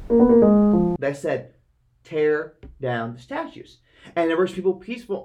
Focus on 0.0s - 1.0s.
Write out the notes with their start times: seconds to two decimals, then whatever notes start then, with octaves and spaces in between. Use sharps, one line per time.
0.10 A#3
0.20 B3
0.29 A#3
0.42 G#3
0.73 F3